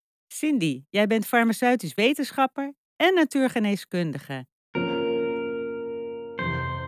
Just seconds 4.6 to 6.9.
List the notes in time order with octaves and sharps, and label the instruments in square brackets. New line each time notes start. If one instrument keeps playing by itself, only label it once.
[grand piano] C#3 F3 A#3 C#4 [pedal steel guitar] A#4
[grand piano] F2 C3 E3 [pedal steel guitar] C5